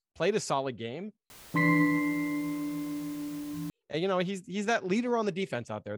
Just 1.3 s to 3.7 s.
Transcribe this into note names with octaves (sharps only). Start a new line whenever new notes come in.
E3 D4 C6 B6 C7